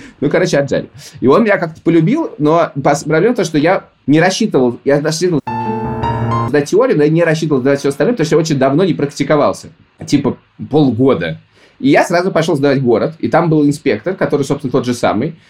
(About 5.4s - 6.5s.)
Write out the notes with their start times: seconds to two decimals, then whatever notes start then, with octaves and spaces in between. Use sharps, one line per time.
5.47 A#2 A5
5.66 A3
5.85 A#1
6.02 A#1 A#5
6.21 A#2
6.31 C6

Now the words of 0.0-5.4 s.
Ну, короче, отжали. И он меня как-то полюбил, но проблема в том, что я не рассчитывал, я рассчитывал